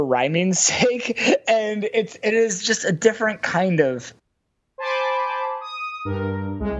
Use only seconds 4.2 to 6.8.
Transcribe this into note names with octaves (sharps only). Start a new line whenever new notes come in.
C5 G#5 A5 B5 C6 D6
D#6
G2 A#4
C2 G#3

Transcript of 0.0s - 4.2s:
rhyming's sake and it's it is just a different kind of